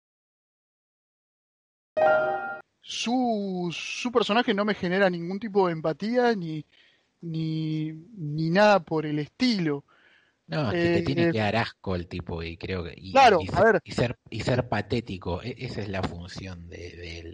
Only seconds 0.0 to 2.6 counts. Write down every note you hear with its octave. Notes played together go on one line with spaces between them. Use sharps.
D#5 G5 F6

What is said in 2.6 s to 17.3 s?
su, su personaje no me genera ningún tipo de empatía ni, ni, ni nada por el estilo. No, es que te tiene eh, que dar asco el tipo y creo que y, claro, y, ser, y ser, y ser patético, e, esa es la función de, él,